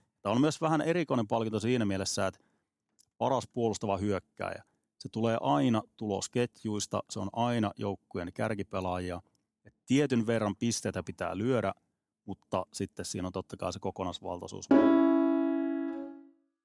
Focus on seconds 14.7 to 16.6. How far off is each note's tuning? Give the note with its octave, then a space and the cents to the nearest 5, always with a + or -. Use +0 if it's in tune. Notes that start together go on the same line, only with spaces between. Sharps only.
C#4 +0 E4 +0